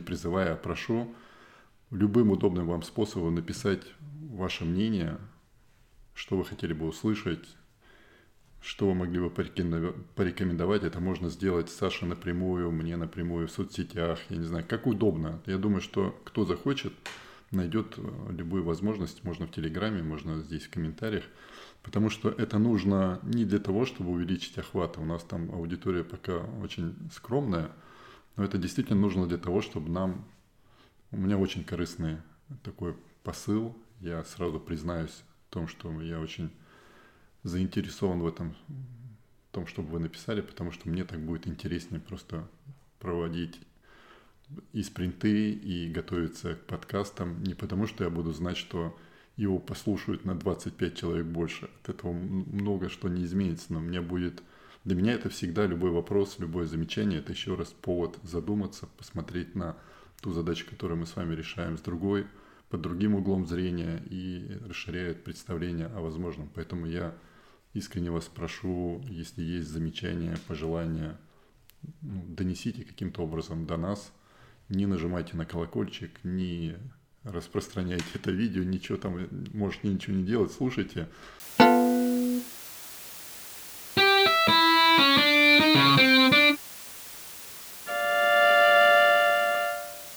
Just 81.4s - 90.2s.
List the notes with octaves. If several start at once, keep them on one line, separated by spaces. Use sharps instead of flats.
B3 F4 A4
G4
E5
E4
C#4
D4
D#4
C#3
C4
D4
D5 F5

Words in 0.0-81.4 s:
призывая, а прошу любым удобным вам способом написать ваше мнение, что вы хотели бы услышать, что вы могли бы порекомендовать? Это можно сделать Саше напрямую, мне напрямую в соцсетях, я не знаю, как удобно. Я думаю, что кто захочет, найдет э, любую возможность, можно в Телеграме, можно здесь в комментариях, потому что это нужно не для того, чтобы увеличить охват. У нас там аудитория пока очень скромная, но это действительно нужно для того, чтобы нам... У меня очень корыстный такой посыл. Я сразу признаюсь в том, что я очень заинтересован в этом, в том, чтобы вы написали, потому что мне так будет интереснее просто проводить и спринты, и готовиться к подкастам, не потому что я буду знать, что его послушают на 25 человек больше. От этого много что не изменится, но мне будет... Для меня это всегда любой вопрос, любое замечание, это еще раз повод задуматься, посмотреть на ту задачу, которую мы с вами решаем с другой, под другим углом зрения и расширяет представление о возможном. Поэтому я искренне вас прошу, если есть замечания, пожелания, ну, донесите каким-то образом до нас. Не нажимайте на колокольчик, не распространяйте это видео, ничего там, можете ничего не делать, слушайте